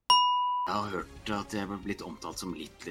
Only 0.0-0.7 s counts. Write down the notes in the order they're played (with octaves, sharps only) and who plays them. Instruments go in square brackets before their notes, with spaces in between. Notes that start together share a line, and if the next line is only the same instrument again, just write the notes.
[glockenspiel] B5